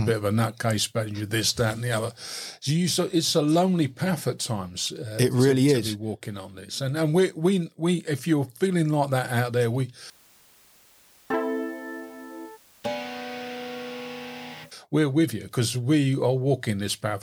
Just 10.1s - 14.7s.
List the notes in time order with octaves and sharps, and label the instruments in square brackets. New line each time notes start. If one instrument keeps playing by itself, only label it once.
[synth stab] C4 E4 [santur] A4
[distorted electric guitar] D#3 C#4 [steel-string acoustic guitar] B3 [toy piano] D5 G#5